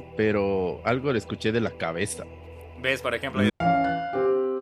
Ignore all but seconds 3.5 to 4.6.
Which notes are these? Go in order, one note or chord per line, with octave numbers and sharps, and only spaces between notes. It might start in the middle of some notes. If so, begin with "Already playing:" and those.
E3 C#4 F5
F#6
C4 G4